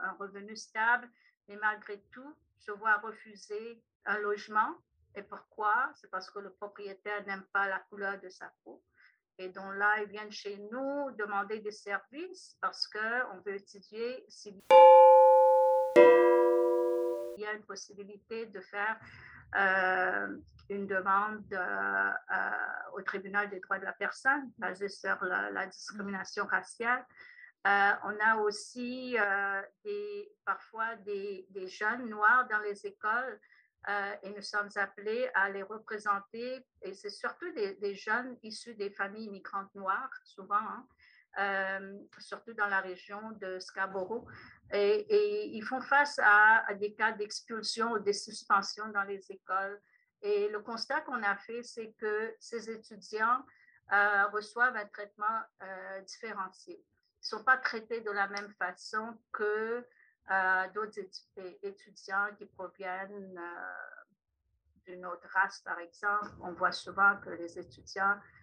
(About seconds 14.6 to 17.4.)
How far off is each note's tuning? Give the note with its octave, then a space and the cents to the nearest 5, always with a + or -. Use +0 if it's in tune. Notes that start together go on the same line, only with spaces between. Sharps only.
C5 +0 A5 -35
F4 +0 B4 +0 D5 +0